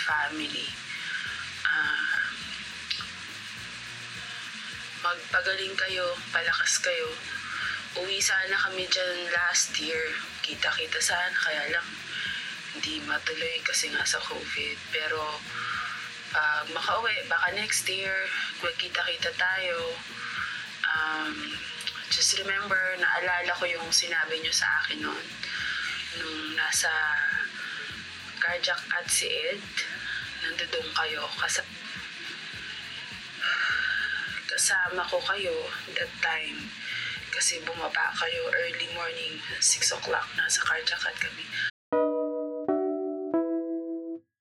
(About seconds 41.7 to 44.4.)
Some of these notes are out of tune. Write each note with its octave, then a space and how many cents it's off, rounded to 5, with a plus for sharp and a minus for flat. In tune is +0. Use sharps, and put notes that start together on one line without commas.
D4 +20 B4 -25 D#5 +15
D4 +15 F#4 +35 E5 +5
E4 +0 B4 +25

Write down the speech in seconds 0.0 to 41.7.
family. Ah, magpagaling kayo, palakas kayo. Uwi sana kami dyan last year. Kita-kita sana, kaya lang hindi matuloy kasi nga sa COVID. Pero uh, makauwi, baka next year, magkita-kita tayo. Um, just remember, naalala ko yung sinabi nyo sa akin noon. Nung nasa cardiac at si Ed, nandun kayo. Kas- kasama ko kayo that time. Kasi bumaba kayo early morning, 6 o'clock, nasa cardiac at kami.